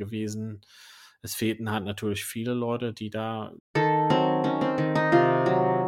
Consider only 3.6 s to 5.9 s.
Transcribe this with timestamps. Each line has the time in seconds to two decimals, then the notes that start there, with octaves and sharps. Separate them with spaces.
3.75 D#3 A4
4.10 F#3 C4
4.44 D#3 C#4
4.61 C4
4.78 D#3
4.95 D#4
5.12 C3 F4
5.46 F#3